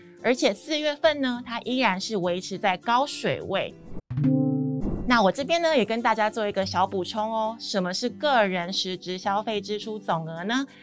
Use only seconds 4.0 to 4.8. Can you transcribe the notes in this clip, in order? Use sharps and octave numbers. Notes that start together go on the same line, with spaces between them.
B2
D3
C4